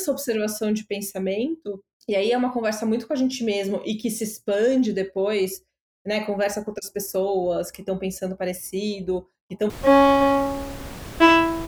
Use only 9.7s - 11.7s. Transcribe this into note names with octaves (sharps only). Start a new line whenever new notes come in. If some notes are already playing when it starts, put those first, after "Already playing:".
C#4
E4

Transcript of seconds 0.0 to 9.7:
essa observação de pensamento e aí é uma conversa muito com a gente mesmo e que se expande depois, né? Conversa com outras pessoas que estão pensando parecido, que estão